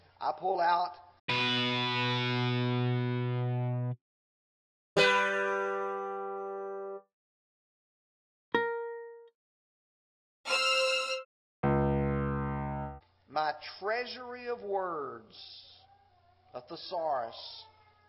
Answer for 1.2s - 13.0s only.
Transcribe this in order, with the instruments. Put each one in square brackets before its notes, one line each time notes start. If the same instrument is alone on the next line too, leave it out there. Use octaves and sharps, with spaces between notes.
[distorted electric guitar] B2 B4
[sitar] G3 B4
[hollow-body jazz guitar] A#4
[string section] C5 E6 F6
[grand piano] C#2